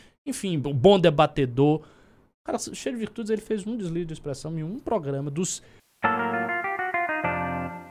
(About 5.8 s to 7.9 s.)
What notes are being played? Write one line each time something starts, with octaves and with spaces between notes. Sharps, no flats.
A2 F#3 A#3 A4
A#4
F4
F4
G4
F#4
F4
D#4
F2 C3 F3 D4